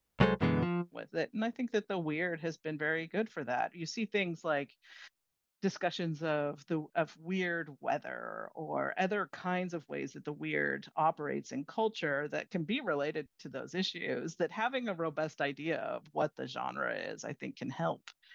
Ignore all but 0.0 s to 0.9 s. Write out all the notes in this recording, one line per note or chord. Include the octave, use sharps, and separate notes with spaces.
C2 F#3 G#3 A4 C5
F#2 B2 D3 E3 G#3 B3
F3